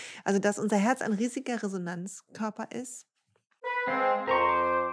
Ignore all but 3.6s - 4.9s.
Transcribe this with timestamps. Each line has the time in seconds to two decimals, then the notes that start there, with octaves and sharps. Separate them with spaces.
3.64 B4
3.87 G#3 C4 F5
4.27 F2 A#4 C5 A#5 C#6
4.49 D6